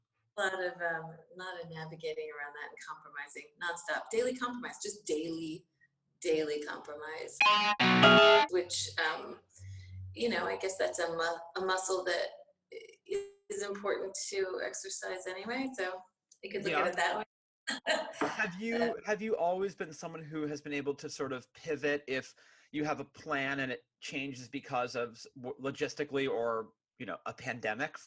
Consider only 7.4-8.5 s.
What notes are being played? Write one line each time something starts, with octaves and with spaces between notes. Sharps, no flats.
G#5 C6
B2 F#3
G#4 E5 F6
D#4 A5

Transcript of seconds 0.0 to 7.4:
a lot of um, a lot of navigating around that and compromising nonstop, daily compromise, just daily, daily compromise.